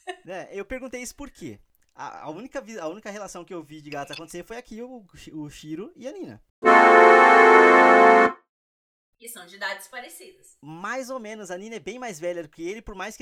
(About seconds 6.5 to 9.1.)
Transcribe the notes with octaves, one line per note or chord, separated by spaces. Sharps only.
G#3 A#3 C4 F4 F#4 A4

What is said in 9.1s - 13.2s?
E são de idades parecidas. Mais ou menos, a Nina é bem mais velha do que ele, por mais que